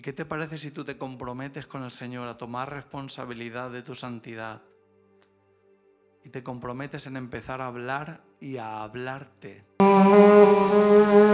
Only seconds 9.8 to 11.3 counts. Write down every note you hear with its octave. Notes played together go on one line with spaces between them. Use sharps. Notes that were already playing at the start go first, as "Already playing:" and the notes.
Already playing: G3
G#3
G3
G#3